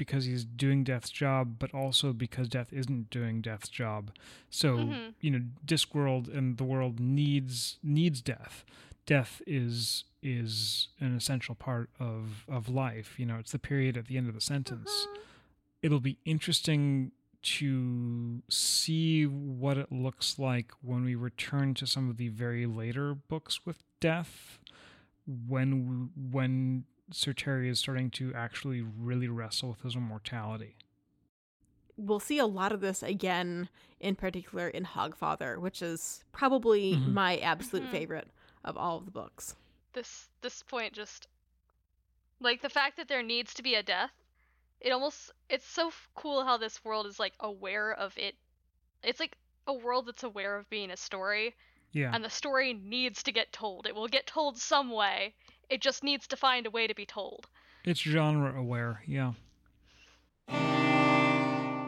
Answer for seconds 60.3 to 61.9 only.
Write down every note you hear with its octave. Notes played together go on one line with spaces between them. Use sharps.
C3 D#3 D4